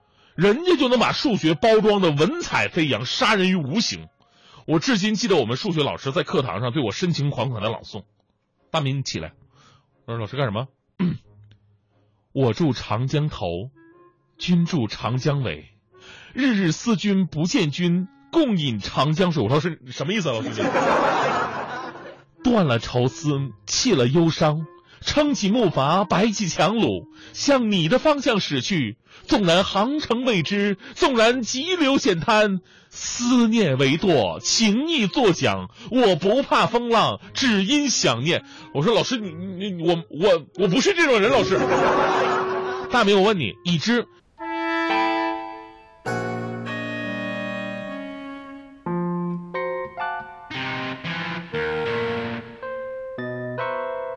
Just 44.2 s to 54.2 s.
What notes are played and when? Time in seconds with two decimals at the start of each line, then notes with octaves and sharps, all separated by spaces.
44.40 E4 A5
44.90 A4 G5 B5
46.06 A#1 F#4 F#5 G#5
46.66 D4 C#5 D#5
47.02 G3
47.89 C#4
48.86 F3
49.54 F#4 C5 A#5 C6 A#6 C#7
49.97 F5 F#5 G#5 A5 D6 F#6
50.51 C3 D#4
51.05 E3 F3
51.54 D#2 A#4
51.85 A#2 A3
52.63 C5
53.18 B2 D#5 A6
53.58 B4 C5 E5 A#5 C#6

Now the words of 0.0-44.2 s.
人家就能把数学包装的文采飞扬，杀人于无形。我至今记得我们数学老师在课堂上对我深情款款的朗诵：“大明，你起来。”我说：“老师干什么？”我住长江头，君住长江尾，日日思君不见君，共饮长江水。我说是什么意思啊，老师？断了愁思，弃了忧伤。撑起木筏，摆起强橹，向你的方向驶去。纵然航程未知，纵然急流险滩，思念为舵，情意作桨。我不怕风浪，只因想念。我说老师，你你我我我不是这种人，老师。大明，我问你，已知